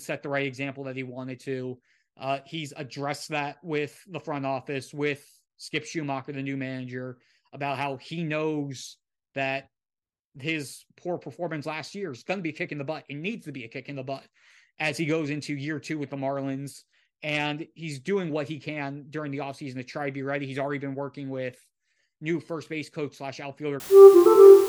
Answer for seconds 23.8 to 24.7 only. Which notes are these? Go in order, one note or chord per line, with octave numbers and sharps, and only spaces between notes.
G4
F4
A4
G4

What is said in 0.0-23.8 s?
set the right example that he wanted to. Uh, he's addressed that with the front office, with Skip Schumacher, the new manager, about how he knows that his poor performance last year is going to be a kick in the butt. It needs to be a kick in the butt as he goes into year two with the Marlins And he's doing what he can during the offseason to try to be ready. He's already been working with new first base coach slash outfielder